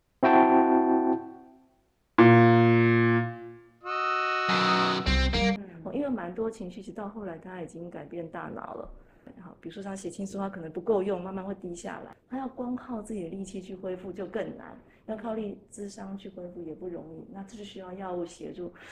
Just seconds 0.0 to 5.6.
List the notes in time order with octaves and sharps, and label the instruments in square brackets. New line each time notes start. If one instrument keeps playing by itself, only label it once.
[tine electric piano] C4 E4 F#4 G5 A5
[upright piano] A#2
[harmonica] F#4 D#5 E6
[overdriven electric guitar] F#2 B2
[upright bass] C2 [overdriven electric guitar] C4
[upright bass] F3 G3 [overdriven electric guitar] A#3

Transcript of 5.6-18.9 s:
嗯、因为蛮多情绪，其实到后来他已经改变大脑了。好，比如说像血清素，它可能不够用，慢慢会低下来。他要光靠自己的力气去恢复就更难，要靠力智商去恢复也不容易。那这就需要药物协助，